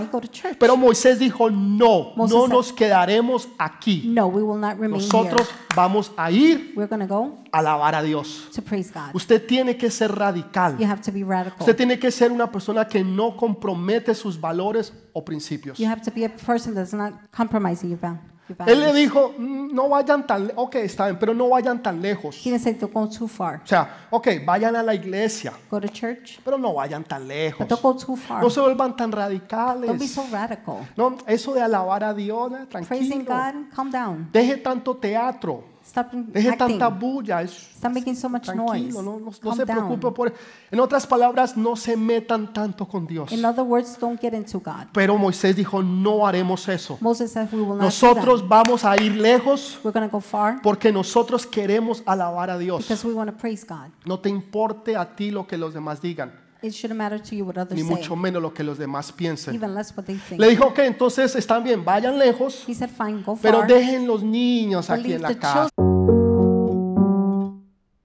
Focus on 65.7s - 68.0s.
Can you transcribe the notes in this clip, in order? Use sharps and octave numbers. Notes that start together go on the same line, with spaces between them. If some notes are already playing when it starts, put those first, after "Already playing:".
F#2
A#3
F#3
F#3
G3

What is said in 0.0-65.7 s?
Why go to church? Pero Moisés dijo, no, Moses no said- nos quedaremos aquí. No, we will not remain Nosotros here. vamos a ir We're go a alabar a Dios. Usted tiene que ser radical. Usted tiene que ser una persona que no compromete sus valores o principios. Él le dijo, "Mm, no vayan tan, le- ok, está bien, pero no vayan tan lejos. O sea, ok, vayan a la iglesia, Go to church, pero no vayan tan lejos. but don't go too far. No se vuelvan tan Don't be radicales. so radical. No, eso de alabar a Dios, eh, tranquilo. God, calm down. Deje tanto teatro, Stop deje acting. tanta bulla. Es, Stop making so much noise. tranquilo, no, no- no se preocupe por En otras palabras, no se metan tanto con Dios. In other words, don't get into God. Pero Moisés dijo, no haremos eso. Moses said we will not do Nosotros vamos a ir lejos that. We're to go far porque nosotros queremos alabar a Dios. because we want to praise God. No te importe a ti lo que los demás digan, It shouldn't matter to you what others ni say, mucho menos lo que los demás piensen. even less what they think. Le dijo que entonces están bien, vayan lejos, He said, fine, go pero far. dejen los niños But aquí leave en la the casa.